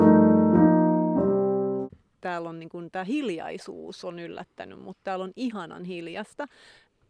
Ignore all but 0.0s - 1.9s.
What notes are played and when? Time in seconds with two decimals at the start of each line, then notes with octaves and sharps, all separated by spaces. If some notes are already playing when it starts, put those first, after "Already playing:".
Already playing: G2 F3 A3 D#4 A#4
0.53 F3 A#3 D#4
1.15 C3 G3 C4